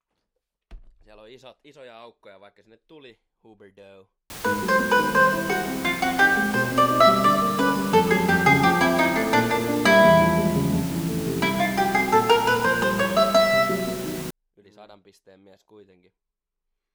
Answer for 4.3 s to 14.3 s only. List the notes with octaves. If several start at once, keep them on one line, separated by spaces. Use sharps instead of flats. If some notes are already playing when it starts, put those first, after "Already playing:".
G#2 B4
F#3
C5
B3
B4
D#3
G3 C5
E4
F#4 G#4
C4
F3 F4
C4 F#4
D#4 G4
G#3
B2 C5
C4
D5
D#4
E5
G3
D3 D5
A#3
C#4 B4
G3
F2 A4
F#3 G#4
F2 G4
C#3 G#4
F3 G4
C4 E4
D#4 E4
A3 D4
A#2 D4
A#3 D4
D4
G3 E4
E2
F3
G#3
C#3
F2
E3
A3
C3
G3 E4
D#4 F4
F#4 G4
C4 G#4
A#2 A4
A#3 A#4
A#2 B4
F3 C5
G3 C5
E4 C#5
G3 E5
B3 E5
C3
F#3
B3
D#3